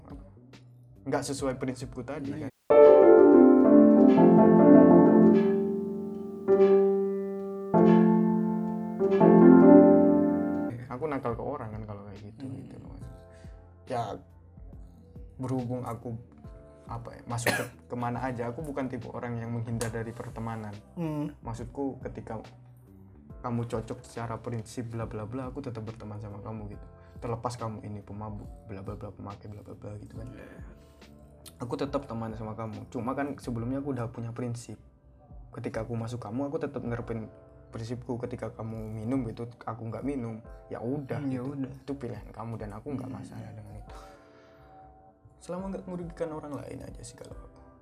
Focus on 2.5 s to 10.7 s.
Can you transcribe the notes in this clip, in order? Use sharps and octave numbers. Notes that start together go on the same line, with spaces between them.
A4 D5
G4 C5
F4 A4
D4 G4
C4 F4
A3 D4
G3 C4
F3 A3
F3 A3
A3 D4
C4
F3 A3
F3 A3
F3 A3
G3
G3
F3 A3
G3
F3 A3
C4 F4
D4 G4